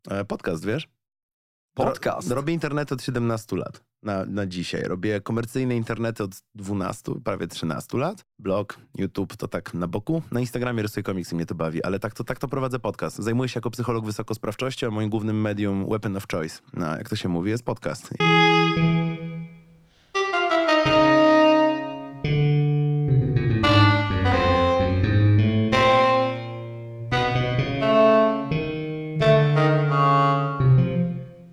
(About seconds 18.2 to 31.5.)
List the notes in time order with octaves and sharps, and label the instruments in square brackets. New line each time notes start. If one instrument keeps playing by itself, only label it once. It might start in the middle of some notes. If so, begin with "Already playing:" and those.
Already playing: [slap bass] E3 [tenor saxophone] G#4
[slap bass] E3
[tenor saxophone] G4
F4
E4
D#4
[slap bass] C#3 [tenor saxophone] D#4
[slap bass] D3
C3
B2
A#2
A2
[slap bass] G#2 [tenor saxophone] D4
[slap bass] F#2
[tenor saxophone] B3
[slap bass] F2 [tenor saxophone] C4
[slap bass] F#2
G#2
A2
[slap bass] A#2 [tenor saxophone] C4
[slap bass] B2 [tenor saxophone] B3
[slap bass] B2
C#3
[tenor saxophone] A3
[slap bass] D#3
[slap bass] D3 [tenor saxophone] A3
[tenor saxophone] D#3
C#3
[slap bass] C3
F3